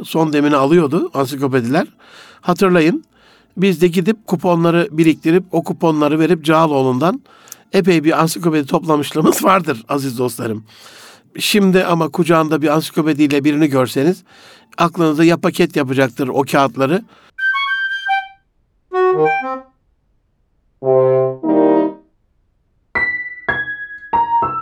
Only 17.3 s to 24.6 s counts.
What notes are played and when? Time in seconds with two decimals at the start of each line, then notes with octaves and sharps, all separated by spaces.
17.39 G6
17.54 C#6
17.67 G6
17.89 G6
18.08 G5
18.94 F#4
19.13 D#3
19.25 G5
19.42 C4
20.83 C3
21.43 D#3 G3 A#3 C4 D#4 E4
22.95 B6
23.49 G#6
24.13 A#5
24.42 E6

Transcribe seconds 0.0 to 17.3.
Son demini alıyordu ansiklopediler. Hatırlayın biz de gidip kuponları biriktirip o kuponları verip Cağaloğlu'ndan epey bir ansiklopedi toplamışlığımız vardır aziz dostlarım. Şimdi ama kucağında bir ansiklopediyle birini görseniz aklınıza ya paket yapacaktır o kağıtları,